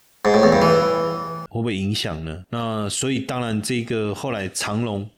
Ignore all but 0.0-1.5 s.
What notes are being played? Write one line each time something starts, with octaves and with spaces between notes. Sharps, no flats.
G#2
A2
E2
G2
E3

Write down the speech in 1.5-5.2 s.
会不会影响呢？那所以当然这个后来长隆。